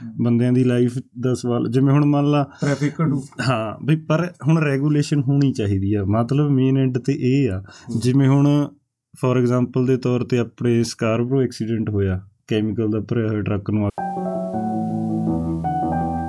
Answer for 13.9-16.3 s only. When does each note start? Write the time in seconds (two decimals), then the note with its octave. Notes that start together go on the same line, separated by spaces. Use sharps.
13.98 F#3 G5
14.16 F#3
14.25 E5
14.35 F#3
14.53 A2 F#5
14.72 E3
14.90 A2
15.09 E3
15.27 E2
15.46 E3
15.64 D3 F#5
15.83 E2
15.92 G5
16.01 E2